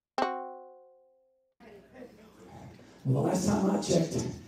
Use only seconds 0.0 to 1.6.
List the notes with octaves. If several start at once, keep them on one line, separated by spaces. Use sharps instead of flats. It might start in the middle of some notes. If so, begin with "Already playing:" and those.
C4 F#4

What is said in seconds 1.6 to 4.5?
Well, the last time I checked,